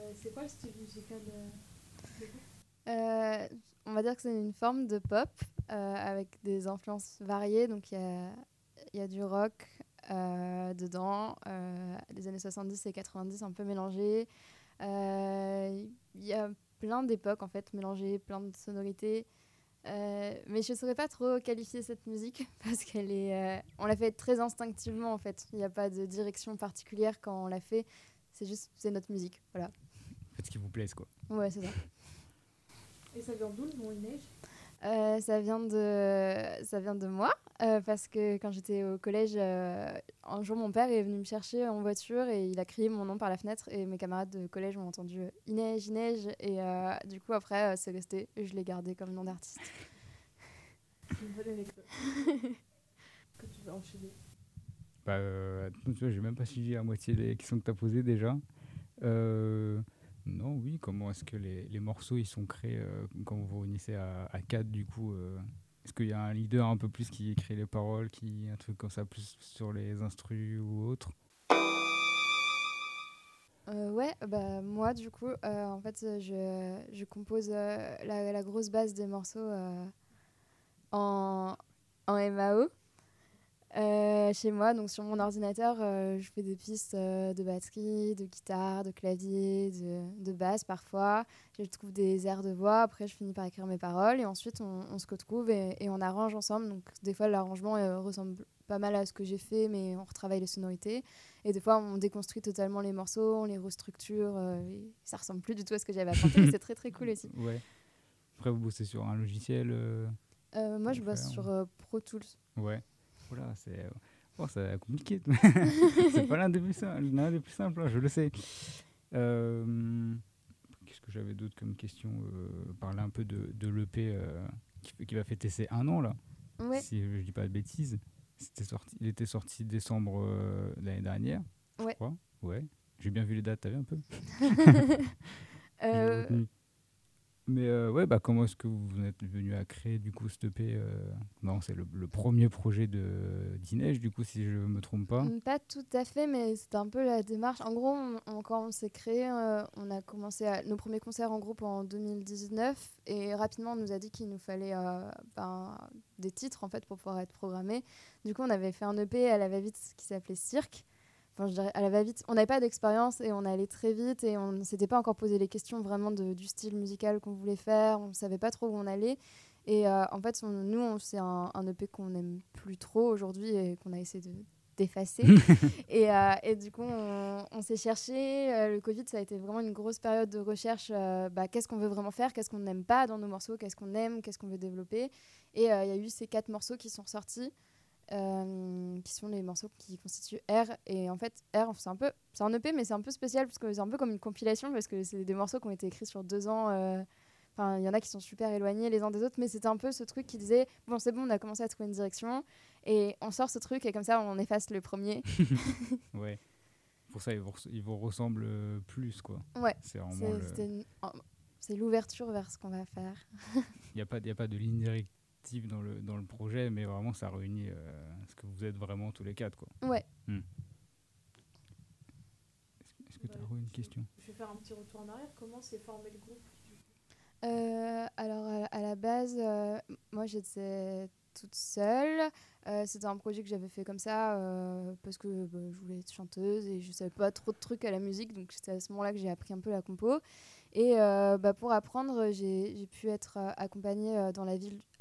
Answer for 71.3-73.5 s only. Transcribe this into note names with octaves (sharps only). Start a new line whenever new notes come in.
E3 G3 D6 D#6